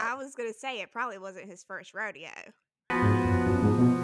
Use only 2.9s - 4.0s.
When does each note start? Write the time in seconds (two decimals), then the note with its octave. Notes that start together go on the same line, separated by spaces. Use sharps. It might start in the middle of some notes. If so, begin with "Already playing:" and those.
Already playing: F3 B3 F#4 B4
3.02 G#2
3.25 F#2
3.46 F#2
3.62 G#2
3.78 B2